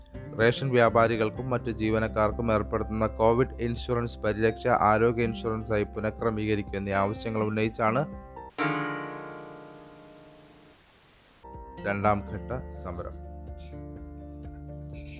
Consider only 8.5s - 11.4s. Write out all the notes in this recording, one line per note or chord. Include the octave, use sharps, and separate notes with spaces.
D3 D#3 F3 G#3